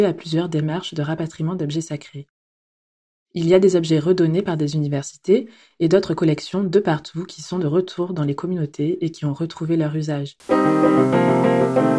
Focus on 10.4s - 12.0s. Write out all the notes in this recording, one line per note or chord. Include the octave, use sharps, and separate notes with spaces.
G3 C4 D#4
D#3
G3 C4 D#4
C3
F3 A#3
C3
F3 A#3
C3
D#3 A3 C4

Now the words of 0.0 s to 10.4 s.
à plusieurs démarches de rapatriement d'objets sacrés. Il y a des objets redonnés par des universités et d'autres collections de partout qui sont de retour dans les communautés et qui ont retrouvé leur usage,